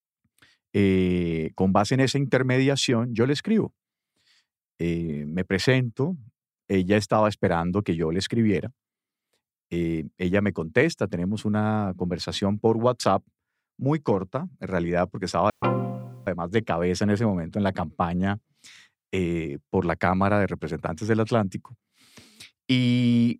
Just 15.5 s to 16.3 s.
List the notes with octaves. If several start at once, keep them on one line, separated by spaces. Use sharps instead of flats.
B2 G3 C4 F4